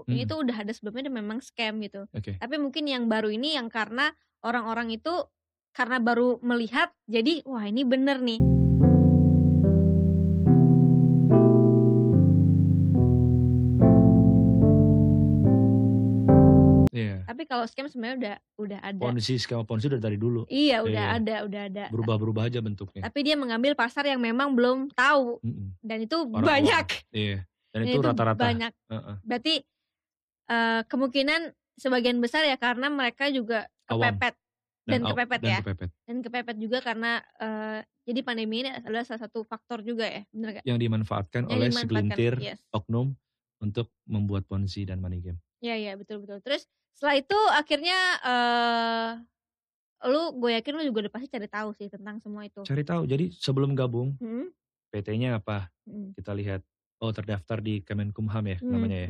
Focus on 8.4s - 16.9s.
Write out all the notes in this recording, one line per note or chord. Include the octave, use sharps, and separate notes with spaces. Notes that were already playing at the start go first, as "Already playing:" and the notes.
Already playing: D2 C3 F3 C4
F2 D3 F3 B3
F2 E3 G3
C3 E3 B3
B2 A3 E4 G4
G2 D3 F3 C4
E2 B2 B3
B1 A2 F3 A3 C4
A1 G2 D3 A3 D4
A2 G3 C4
G1 F2 D3 G3 C4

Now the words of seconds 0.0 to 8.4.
Ini Hmm. tuh udah ada sebelumnya dan memang scam gitu. Oke. Tapi mungkin yang baru ini yang karena orang-orang itu karena baru melihat jadi wah ini bener nih.